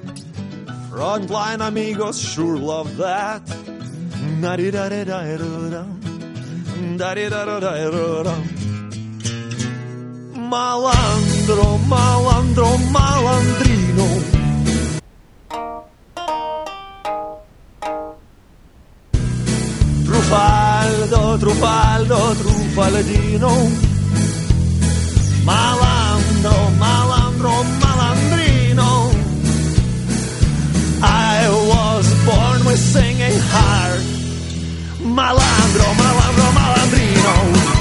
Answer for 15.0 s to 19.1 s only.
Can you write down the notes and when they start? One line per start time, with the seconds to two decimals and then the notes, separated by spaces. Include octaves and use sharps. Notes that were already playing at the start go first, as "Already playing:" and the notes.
15.50 D#3 A#3
16.17 F4
16.28 D#3 A#3 D#4
16.66 G4
17.05 D#3 G#3
17.82 D#3 G#3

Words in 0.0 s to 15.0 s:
Frontline amigos sure love that. Malandro, malandro, malandrino.